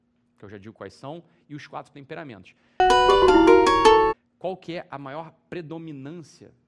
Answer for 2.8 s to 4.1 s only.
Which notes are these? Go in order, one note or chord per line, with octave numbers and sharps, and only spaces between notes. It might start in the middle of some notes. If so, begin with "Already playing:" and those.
Already playing: F#4
B4
G4 D5
F#4
D#4 F5
E4
F#4 A#4
C#5
A4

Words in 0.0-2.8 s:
que eu já digo quais são, e os quatro temperamentos.